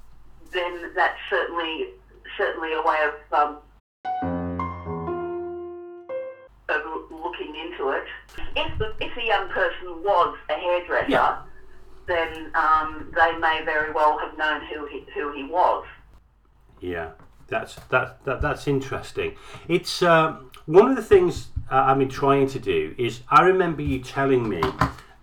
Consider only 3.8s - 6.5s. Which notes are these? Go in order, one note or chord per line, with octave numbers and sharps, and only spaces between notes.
F#5
F2
C6
E2
F4
C5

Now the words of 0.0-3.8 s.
then that's certainly certainly a way of, um,